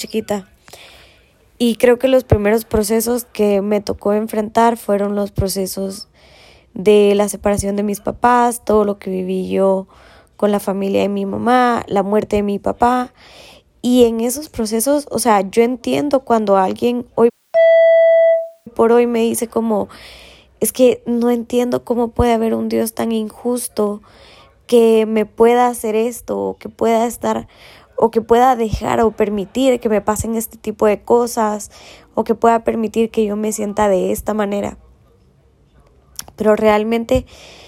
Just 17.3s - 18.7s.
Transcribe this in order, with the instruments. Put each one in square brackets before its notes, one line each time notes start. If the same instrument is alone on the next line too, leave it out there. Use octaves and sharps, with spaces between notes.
[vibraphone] E5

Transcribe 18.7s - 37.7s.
por hoy me dice como, es que no entiendo cómo puede haber un Dios tan injusto que me pueda hacer esto, o que pueda estar, o que pueda dejar o permitir que me pasen este tipo de cosas, o que pueda permitir que yo me sienta de esta manera. Pero realmente